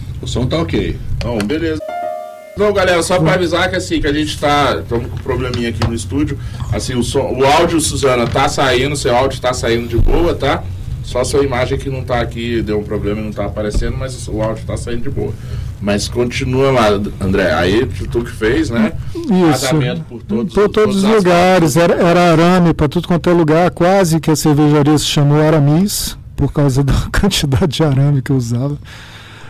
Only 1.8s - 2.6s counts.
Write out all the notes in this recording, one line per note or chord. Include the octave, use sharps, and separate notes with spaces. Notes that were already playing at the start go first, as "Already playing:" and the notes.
Already playing: D5 D#5
F5
D#5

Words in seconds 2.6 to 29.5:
Não, galera, só para avisar que assim, que a gente tá. Estamos com um probleminha aqui no estúdio. Assim, o, som, o áudio, Suzana, tá saindo, seu áudio tá saindo de boa, tá? Só sua imagem que não tá aqui, deu um problema e não tá aparecendo, mas o áudio tá saindo de boa. Mas continua lá, André. Aí tu que fez, né? Isso. por todos, por todos os lugares. Era, era arame para tudo quanto é lugar. Quase que a cervejaria se chamou Aramis, por causa da quantidade de arame que eu usava.